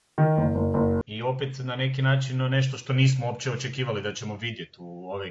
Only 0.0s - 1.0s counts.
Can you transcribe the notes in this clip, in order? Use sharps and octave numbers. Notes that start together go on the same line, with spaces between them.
D#3
F#1
F#1
F#1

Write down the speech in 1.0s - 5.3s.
I opet na neki način nešto što nismo uopće očekivali da ćemo vidjeti u ove